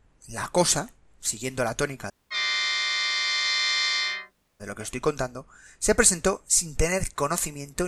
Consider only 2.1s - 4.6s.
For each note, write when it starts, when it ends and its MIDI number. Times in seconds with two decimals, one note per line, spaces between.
2.33 4.23 55
2.33 4.23 66
2.33 4.23 75
2.33 4.23 84
2.33 4.23 86